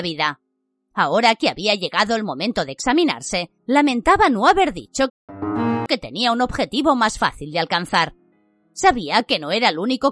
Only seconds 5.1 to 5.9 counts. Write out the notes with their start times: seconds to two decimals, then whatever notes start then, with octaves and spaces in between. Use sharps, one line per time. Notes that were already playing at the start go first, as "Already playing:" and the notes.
5.29 G2
5.42 G#2
5.55 A#2 A#3